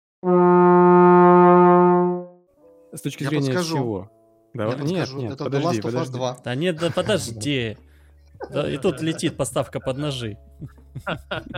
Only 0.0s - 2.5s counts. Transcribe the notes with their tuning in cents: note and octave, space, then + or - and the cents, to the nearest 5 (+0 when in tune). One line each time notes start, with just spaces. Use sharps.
F3 +30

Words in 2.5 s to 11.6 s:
всё? С точки Я зрения подскажу. всего. Давай. Я нет, подскажу, нет, это подожди, The Last of Us подожди. 2. Да нет, да подожди. Да, и тут летит подставка под ножи.